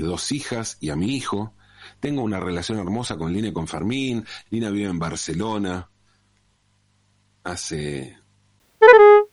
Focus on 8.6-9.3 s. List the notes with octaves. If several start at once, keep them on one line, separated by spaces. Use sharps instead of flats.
A4
B4
A4
G#4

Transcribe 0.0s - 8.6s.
dos hijas y a mi hijo. Tengo una relación hermosa con Lina y con Fermín. Lina vive en Barcelona. Hace